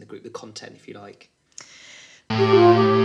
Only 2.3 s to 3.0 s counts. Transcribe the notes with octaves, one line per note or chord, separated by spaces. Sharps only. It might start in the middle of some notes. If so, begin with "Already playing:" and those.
Already playing: A2
G4
F4
G4